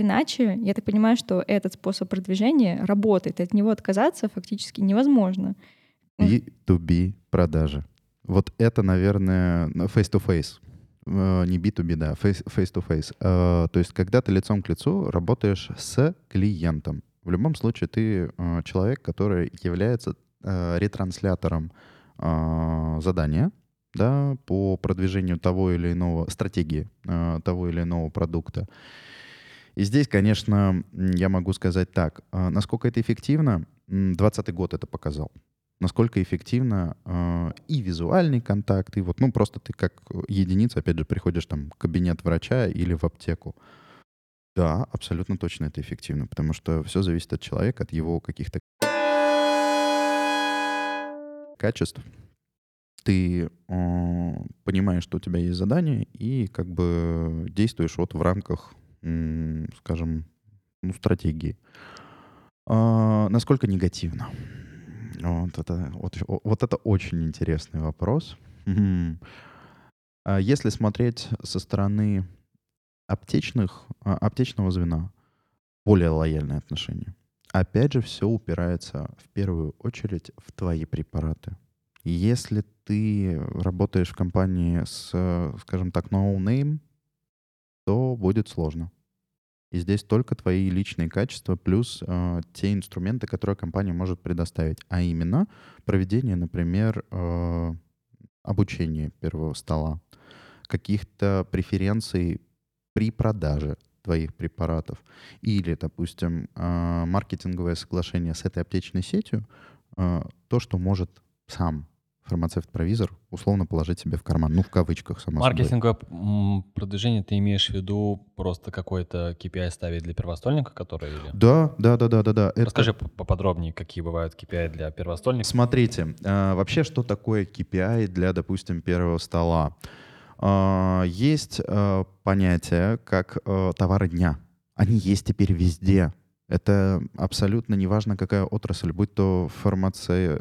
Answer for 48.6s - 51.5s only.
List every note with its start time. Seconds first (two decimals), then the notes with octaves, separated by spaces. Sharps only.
48.82 G#3 D4 B4 G#5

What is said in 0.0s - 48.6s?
или иначе, я так понимаю, что этот способ продвижения работает. От него отказаться фактически невозможно. B2B продажи. Вот это, наверное, face-to-face. Э, Не B2B, да, face- face-to-face. Э, То есть, когда ты лицом к лицу работаешь с клиентом. В любом случае, ты э, человек, который является ретранслятором задания, да, по продвижению того или иного, стратегии того или иного продукта. И здесь, конечно, я могу сказать так. Насколько это эффективно, 2020 год это показал насколько эффективно э, и визуальный контакт, и вот, ну, просто ты как единица, опять же, приходишь там в кабинет врача или в аптеку. Да, абсолютно точно это эффективно, потому что все зависит от человека, от его каких-то